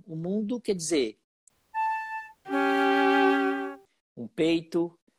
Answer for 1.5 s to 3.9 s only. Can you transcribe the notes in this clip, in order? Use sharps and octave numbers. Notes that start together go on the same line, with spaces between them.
A5
C#4 G4